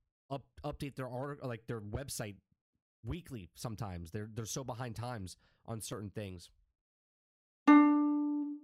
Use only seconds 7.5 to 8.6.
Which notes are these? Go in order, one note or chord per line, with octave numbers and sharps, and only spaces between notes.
D4